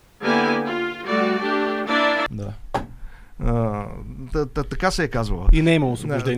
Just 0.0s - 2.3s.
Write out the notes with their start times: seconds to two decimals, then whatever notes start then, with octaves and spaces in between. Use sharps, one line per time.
0.21 D3 A#3 B3 E4 G4 G#5
0.65 F4
1.05 G3 A3 F#4 D5
1.43 A3 D4 G4
1.87 A#3 D4 E4 D5 E5